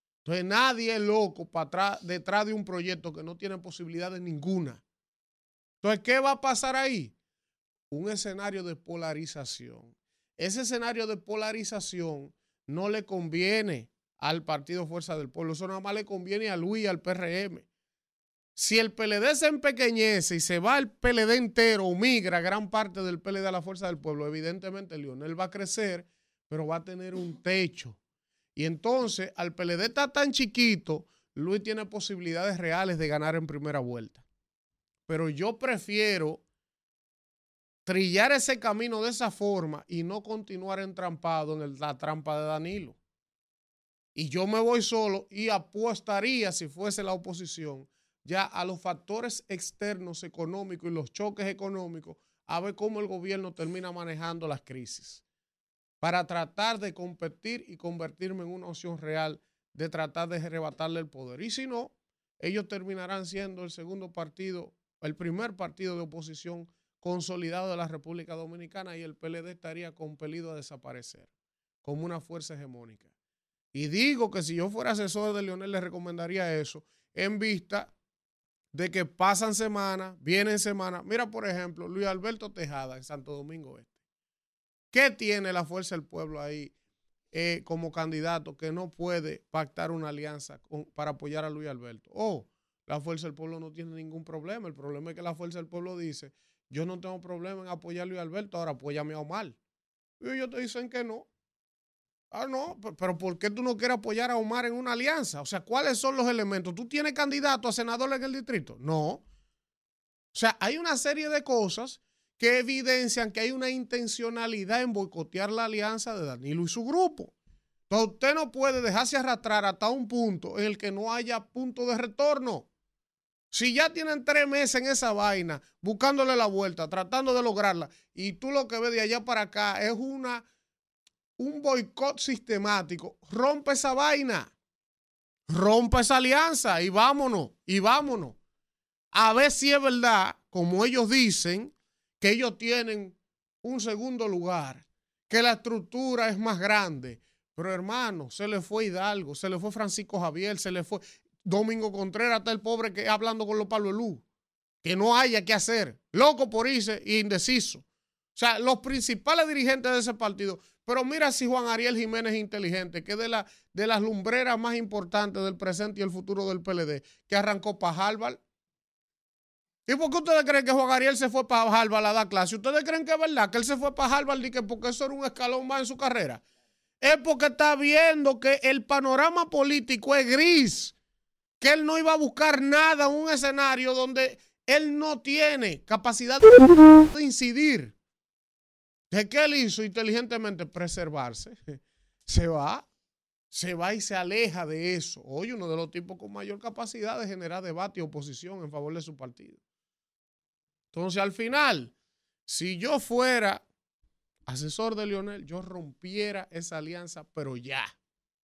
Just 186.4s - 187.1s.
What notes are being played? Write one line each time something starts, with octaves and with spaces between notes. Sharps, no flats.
A4
B4
C4
F4
D#4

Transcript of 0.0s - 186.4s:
Entonces nadie es loco para detrás de un proyecto que no tiene posibilidades ninguna. Entonces, ¿qué va a pasar ahí? Un escenario de polarización. Ese escenario de polarización no le conviene al Partido Fuerza del Pueblo, eso nada más le conviene a Luis y al PRM. Si el PLD se empequeñece y se va el PLD entero o migra gran parte del PLD a la fuerza del pueblo, evidentemente Lionel va a crecer, pero va a tener un techo. Y entonces, al PLD está tan chiquito, Luis tiene posibilidades reales de ganar en primera vuelta. Pero yo prefiero trillar ese camino de esa forma y no continuar entrampado en la trampa de Danilo. Y yo me voy solo y apostaría, si fuese la oposición, ya a los factores externos económicos y los choques económicos, a ver cómo el gobierno termina manejando las crisis, para tratar de competir y convertirme en una opción real de tratar de arrebatarle el poder. Y si no, ellos terminarán siendo el segundo partido, el primer partido de oposición consolidado de la República Dominicana y el PLD estaría compelido a desaparecer como una fuerza hegemónica. Y digo que si yo fuera asesor de Leonel le recomendaría eso en vista de que pasan semanas, vienen semanas. Mira, por ejemplo, Luis Alberto Tejada en Santo Domingo Este. ¿Qué tiene la fuerza del pueblo ahí eh, como candidato que no puede pactar una alianza para apoyar a Luis Alberto? Oh, la fuerza del pueblo no tiene ningún problema. El problema es que la fuerza del pueblo dice, yo no tengo problema en apoyar a Luis Alberto, ahora apóyame a Omar. Y ellos te dicen que no. Ah, no, pero ¿por qué tú no quieres apoyar a Omar en una alianza? O sea, ¿cuáles son los elementos? ¿Tú tienes candidato a senador en el distrito? No. O sea, hay una serie de cosas que evidencian que hay una intencionalidad en boicotear la alianza de Danilo y su grupo. Entonces usted no puede dejarse arrastrar hasta un punto en el que no haya punto de retorno. Si ya tienen tres meses en esa vaina, buscándole la vuelta, tratando de lograrla, y tú lo que ves de allá para acá es una un boicot sistemático, rompe esa vaina, rompe esa alianza y vámonos, y vámonos. A ver si es verdad, como ellos dicen, que ellos tienen un segundo lugar, que la estructura es más grande. Pero hermano, se le fue Hidalgo, se le fue Francisco Javier, se le fue Domingo Contreras, hasta el pobre que hablando con los palos luz, que no haya que hacer, loco por irse e indeciso. O sea, los principales dirigentes de ese partido pero mira si Juan Ariel Jiménez es inteligente, que es de, la, de las lumbreras más importantes del presente y el futuro del PLD, que arrancó para. ¿Y por qué ustedes creen que Juan Ariel se fue para Harvard a dar clase? ¿Ustedes creen que es verdad que él se fue para Harvard y que porque eso era un escalón más en su carrera? Es porque está viendo que el panorama político es gris, que él no iba a buscar nada en un escenario donde él no tiene capacidad